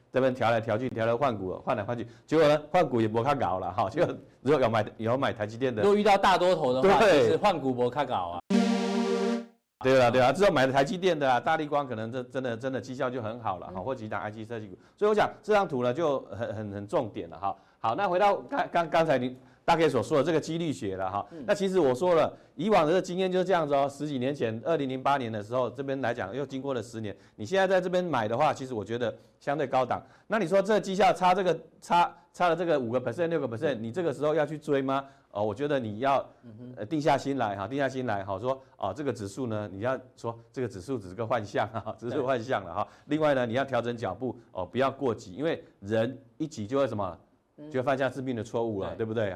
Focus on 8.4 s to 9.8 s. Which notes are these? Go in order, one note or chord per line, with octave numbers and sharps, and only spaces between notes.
G3 A#3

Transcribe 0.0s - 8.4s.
这边调来调去，调来换股，换来换去，结果呢，换股也不看搞了哈。结果 如果有买有买台积电的，如果遇到大多头的话，就是换股不看搞啊。